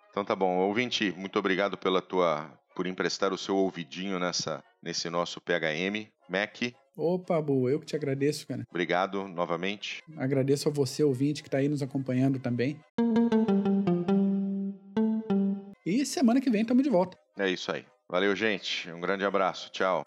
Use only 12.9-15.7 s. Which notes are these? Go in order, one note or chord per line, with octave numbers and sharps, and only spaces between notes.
A#3
A3
A#3
A3
G3
G3
F3
G3
A3
G3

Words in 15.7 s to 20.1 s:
E semana que vem estamos de volta. É isso aí. Valeu, gente. Um grande abraço. Tchau.